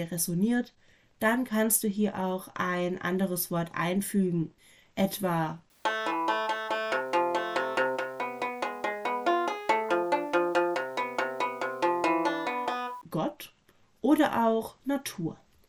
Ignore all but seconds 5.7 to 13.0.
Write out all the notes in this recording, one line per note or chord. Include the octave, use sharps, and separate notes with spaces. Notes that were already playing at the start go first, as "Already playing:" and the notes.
A3
E3
A3
A3
A3
C3
F3
A3
C3
C3
C3
B3
B3
G#3
G#3
B3
F4
G#4
A3
F3
D4
F3
F3
C3
B3
C3
B3
C3
F3
E3
D4
B3
B3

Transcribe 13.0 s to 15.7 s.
Gott oder auch Natur.